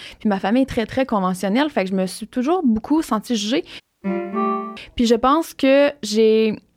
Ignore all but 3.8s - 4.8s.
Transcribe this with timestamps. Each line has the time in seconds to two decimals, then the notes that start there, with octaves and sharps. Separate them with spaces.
4.04 G3 F4
4.33 A3 G4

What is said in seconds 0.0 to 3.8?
Puis ma famille est très, très conventionnelle. Fait que je me suis toujours beaucoup sentie jugée.